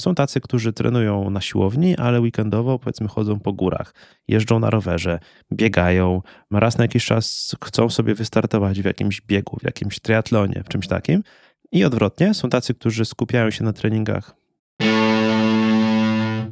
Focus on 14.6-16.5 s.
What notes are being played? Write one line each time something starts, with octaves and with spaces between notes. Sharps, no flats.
A2 A3